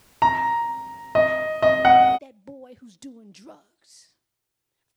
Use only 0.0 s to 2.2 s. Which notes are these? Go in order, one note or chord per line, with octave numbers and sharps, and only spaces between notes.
A#5
D#5
D#5
F#5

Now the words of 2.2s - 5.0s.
that boy who's doing drugs.